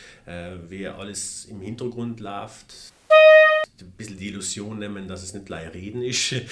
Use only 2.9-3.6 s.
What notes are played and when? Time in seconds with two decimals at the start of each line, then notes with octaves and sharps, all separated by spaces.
3.10 D#5